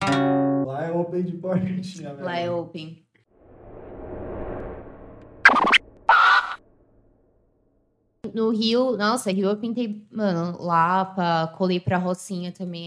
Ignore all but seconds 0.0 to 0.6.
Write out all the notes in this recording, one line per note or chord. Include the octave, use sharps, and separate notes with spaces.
G3
C#3
F#4